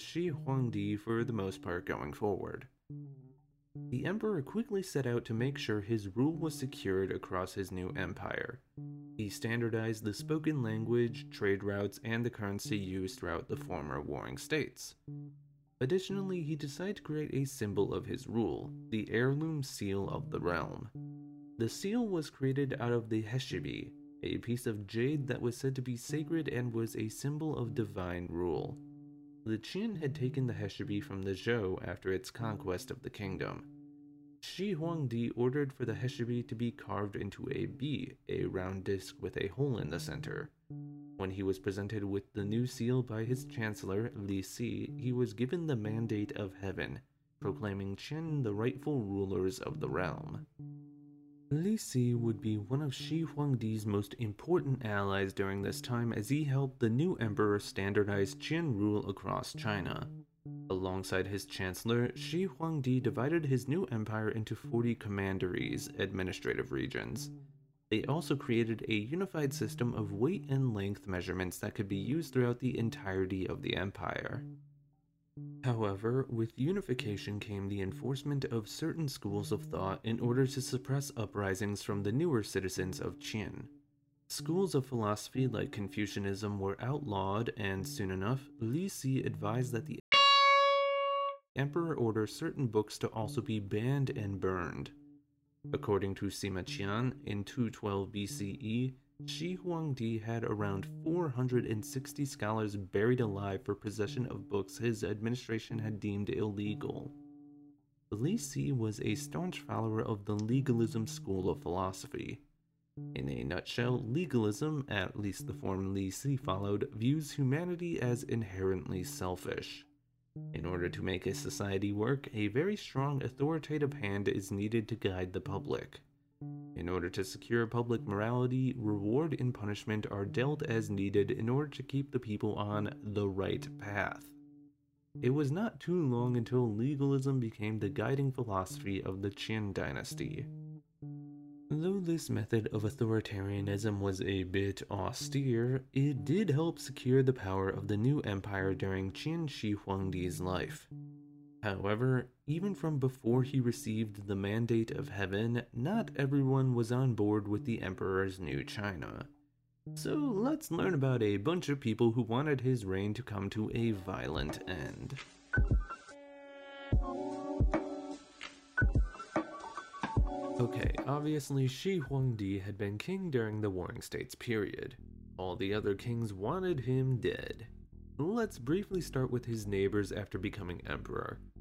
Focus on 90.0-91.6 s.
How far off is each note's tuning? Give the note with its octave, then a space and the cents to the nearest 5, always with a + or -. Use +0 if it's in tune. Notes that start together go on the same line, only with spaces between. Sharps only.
C#5 +15